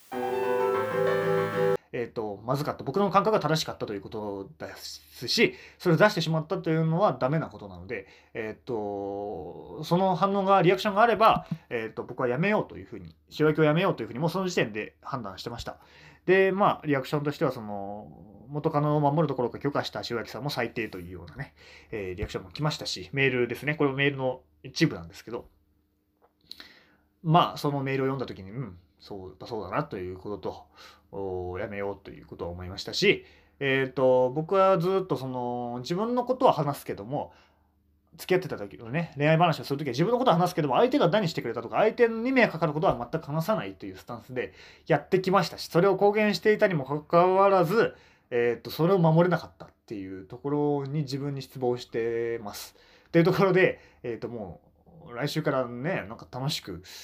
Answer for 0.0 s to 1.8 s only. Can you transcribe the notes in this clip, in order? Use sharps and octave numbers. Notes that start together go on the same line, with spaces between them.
B2 G5
G5
G3
A5
B2 B4
G3 A4
A2 C5
E3 G3 C5
A2 D5
E3 G3
A2
E3 G3